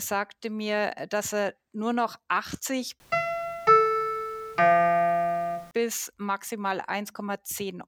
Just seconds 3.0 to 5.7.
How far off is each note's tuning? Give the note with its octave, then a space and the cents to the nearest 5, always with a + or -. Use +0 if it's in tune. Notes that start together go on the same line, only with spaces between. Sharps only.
E5 +45
A4 +0
F3 -30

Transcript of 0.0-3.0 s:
sagte mir, dass er nur noch 80